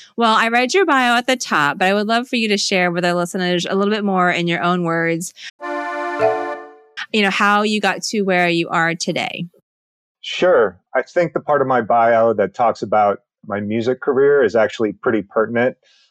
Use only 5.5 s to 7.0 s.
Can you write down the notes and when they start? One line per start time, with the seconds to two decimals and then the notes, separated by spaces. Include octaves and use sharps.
5.61 D4 F4 D5
6.19 A4 E5 F#5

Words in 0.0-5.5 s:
Well, I read your bio at the top, but I would love for you to share with our listeners a little bit more in your own words,